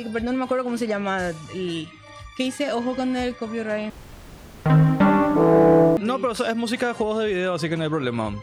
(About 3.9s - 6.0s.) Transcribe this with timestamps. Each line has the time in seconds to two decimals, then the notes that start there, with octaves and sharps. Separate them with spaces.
4.66 D#3 C4
5.00 G3 C#4 D4
5.36 D3 E3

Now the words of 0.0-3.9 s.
Y perdón, no me acuerdo cómo se llama. El, ¿Qué hice? Ojo con el copyright.